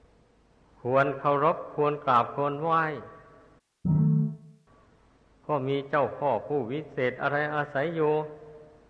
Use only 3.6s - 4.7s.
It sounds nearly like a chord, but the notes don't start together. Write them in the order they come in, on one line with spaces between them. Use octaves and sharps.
F#3 D#3 C#4 A3